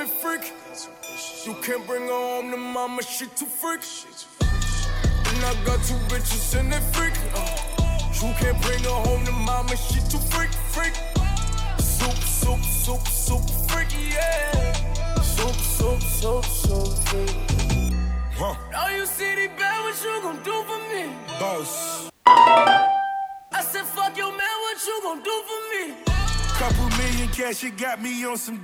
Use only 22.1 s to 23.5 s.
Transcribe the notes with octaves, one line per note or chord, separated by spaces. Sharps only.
B5
A#5
E5
D5
G5